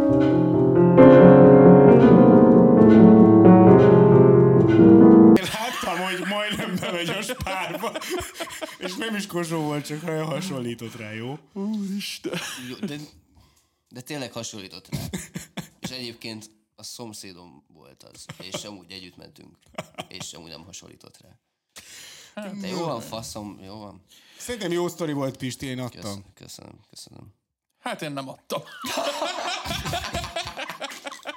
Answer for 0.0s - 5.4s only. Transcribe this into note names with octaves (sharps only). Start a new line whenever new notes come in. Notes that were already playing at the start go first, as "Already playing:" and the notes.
Already playing: C#4 D#4
C3
F3
C3
F3
C#3 C4 D4
F#3
C#3
F#3
C3 G#3 A#3
A3 B3
D#3 F#3
A#3 C4
C3 G#3 A#3
D#3 F#3
A2 A3
G#3
A3
F#3
A2
F#3
C3 G#3
F3
C3
F3
A2 A3
E3 G3 G#3 A#3
A2 A3 B3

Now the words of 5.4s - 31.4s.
Én láttam, hogy majdnem bemegy a spárba, és nem is kosó volt, csak olyan hasonlított rá, jó? Úristen. Jó, de, de tényleg hasonlított rá. És egyébként a szomszédom volt az, és sem úgy együtt mentünk, és sem úgy nem hasonlított rá. De jó van, faszom, jó van. Szerintem jó sztori volt, Pisti, én adtam. Köszönöm, köszönöm, köszönöm. Hát én nem adtam.